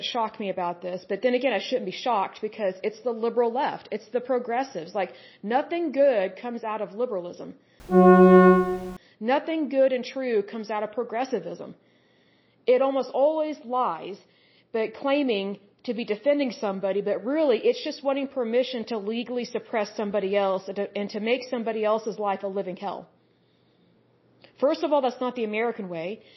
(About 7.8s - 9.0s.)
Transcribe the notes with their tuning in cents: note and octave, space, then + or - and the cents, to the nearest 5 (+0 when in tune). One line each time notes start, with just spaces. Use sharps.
F#3 +0 F#4 -35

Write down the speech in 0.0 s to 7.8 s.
shock me about this, but then again, I shouldn't be shocked because it's the liberal left, it's the progressives. Like, nothing good comes out of liberalism.